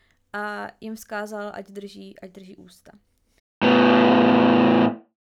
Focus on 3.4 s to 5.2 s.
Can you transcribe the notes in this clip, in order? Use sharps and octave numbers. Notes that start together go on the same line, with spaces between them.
A2 B3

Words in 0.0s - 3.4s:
a jim vzkázal, ať drží, ať drží ústa.